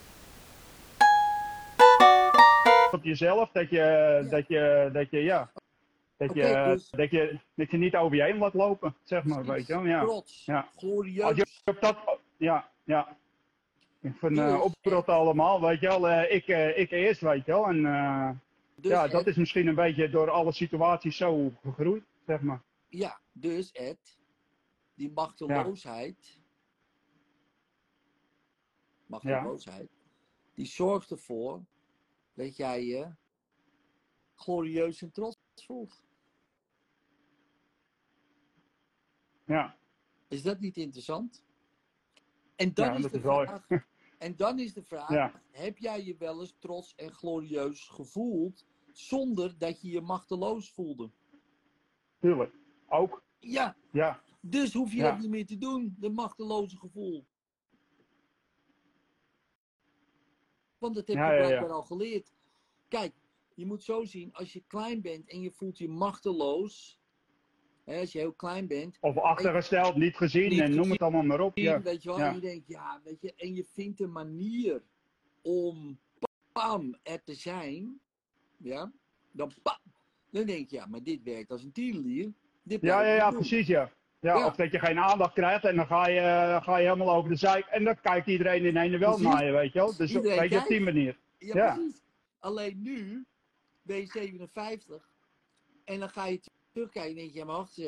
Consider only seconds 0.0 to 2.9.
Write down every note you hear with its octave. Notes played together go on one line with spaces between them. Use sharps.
G#5
B4 A5
F#4 D5
D5 A#5
A#4 B4 F5